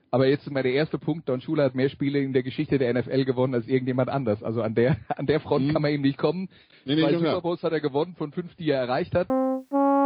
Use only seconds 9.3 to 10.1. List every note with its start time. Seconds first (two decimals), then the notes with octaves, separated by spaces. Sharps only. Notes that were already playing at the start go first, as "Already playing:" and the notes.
Already playing: C4
9.73 C#4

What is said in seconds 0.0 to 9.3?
Aber jetzt mal der erste Punkt, Don Shula hat mehr Spiele in der Geschichte der NFL gewonnen als irgendjemand anders. Also an der an der Front mhm. kann man ihm nicht kommen. Nee, nee, Zwei Super Bowls hat er gewonnen von fünf, die er erreicht hat.